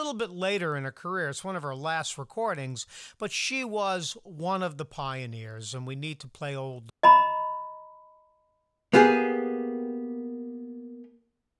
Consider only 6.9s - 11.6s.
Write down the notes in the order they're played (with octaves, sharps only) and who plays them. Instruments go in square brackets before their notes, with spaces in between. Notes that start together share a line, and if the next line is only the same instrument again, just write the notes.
[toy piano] D#5 A#5 B5
[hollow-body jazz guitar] A#3 B3 G4 G#4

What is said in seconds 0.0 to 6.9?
little bit later in her career. It's one of her last recordings, but she was one of the pioneers, and we need to play old